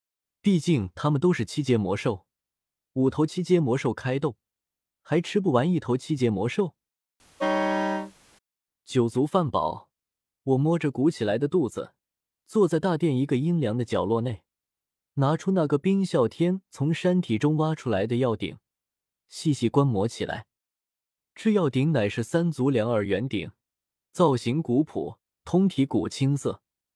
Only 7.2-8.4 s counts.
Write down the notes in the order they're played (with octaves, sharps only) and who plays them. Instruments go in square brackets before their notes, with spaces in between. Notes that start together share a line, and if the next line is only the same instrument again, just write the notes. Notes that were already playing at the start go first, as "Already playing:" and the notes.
[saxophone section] G3 D#4 C#5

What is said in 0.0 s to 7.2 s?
毕竟他们都是七阶魔兽，五头七阶魔兽开动。还吃不完一头七阶魔兽，